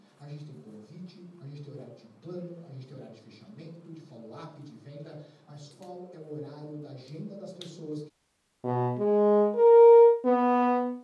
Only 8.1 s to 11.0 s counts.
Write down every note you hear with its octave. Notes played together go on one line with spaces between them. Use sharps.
B2
G#3
A#4
B3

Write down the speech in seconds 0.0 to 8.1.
a gente tem convite, a gente tem horário de plano, a gente tem horário de fechamento, de follow-up, de venda, mas qual é o horário da agenda das pessoas que